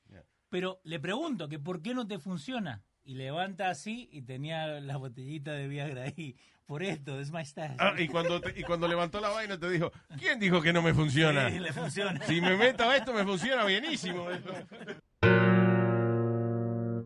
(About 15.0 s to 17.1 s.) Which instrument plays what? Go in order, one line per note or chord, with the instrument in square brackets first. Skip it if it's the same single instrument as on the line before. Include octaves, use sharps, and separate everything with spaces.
[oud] A#2 F#3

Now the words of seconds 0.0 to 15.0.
Yeah. Pero le pregunto que por qué no te funciona. Y levanta así y tenía la botellita de Viagra ahí. Por esto, es my stash. Ah, y cuando, te- y cuando levantó la vaina te dijo, ¿quién dijo que no me funciona? Sí, le funciona. Si me meto esto me funciona bienísimo.